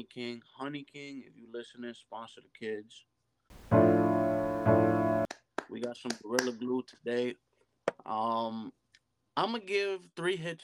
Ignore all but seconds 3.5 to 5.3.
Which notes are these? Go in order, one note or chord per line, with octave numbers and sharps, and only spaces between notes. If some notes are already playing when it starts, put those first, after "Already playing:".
A2 F3 A3 D4 F4
A2 F3 A3 D4 F4